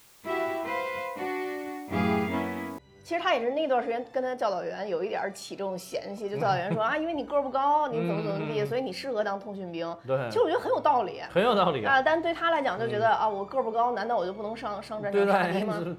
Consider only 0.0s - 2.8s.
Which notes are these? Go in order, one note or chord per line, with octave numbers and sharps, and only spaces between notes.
E4 F#4 G4 E5
B4 C5 F5
D4 F#4
F#2 A2 E3 G4 G#4 F5
A#3 B3 C#4 E4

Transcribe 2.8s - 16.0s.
其实他也是那段时间跟他教导员有一点起这种嫌隙，就教导员说 啊，因为你个儿不高，你怎么怎么地，所以你适合当通讯兵。对，其实我觉得很有道理，很有道理啊。但对他来讲就觉得啊，我个儿不高，难道我就不能上上战场杀敌吗？